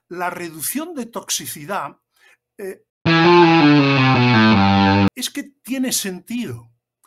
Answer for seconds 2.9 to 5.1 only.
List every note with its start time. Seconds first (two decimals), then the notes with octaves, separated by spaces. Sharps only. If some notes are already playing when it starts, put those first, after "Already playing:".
3.07 E3
3.24 F3
3.42 E3
3.60 D3
3.79 C#3
3.97 C3
4.15 B2
4.33 A2
4.52 G2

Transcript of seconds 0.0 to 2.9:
la reducción de toxicidad eh,